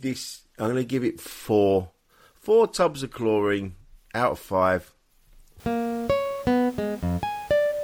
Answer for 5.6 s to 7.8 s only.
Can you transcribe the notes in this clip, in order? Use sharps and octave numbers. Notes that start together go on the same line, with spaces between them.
A#3
C#5
B3
G#3
F2
G#5
D5